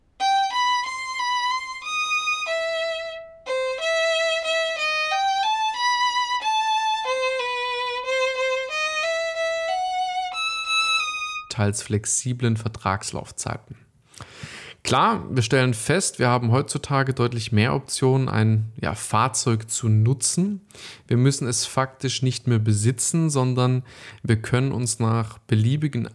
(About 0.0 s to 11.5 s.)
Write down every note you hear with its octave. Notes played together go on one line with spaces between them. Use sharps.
G5
B5
C6
B5
C6
D#6
E5
C5
E5
E5
D#5
G5
A5
B5
A5
C5
B4
C5
C5
D#5
E5
E5
F#5
E6
E6
D#6